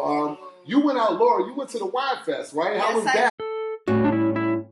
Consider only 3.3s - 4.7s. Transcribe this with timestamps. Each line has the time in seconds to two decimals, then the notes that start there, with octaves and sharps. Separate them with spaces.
3.40 A4
3.88 A2 G3 C#4 F#4
4.04 D4
4.12 E4
4.36 E4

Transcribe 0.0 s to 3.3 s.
Um, you went out, Laura. You went to the wine fest, right? How yes, was I that?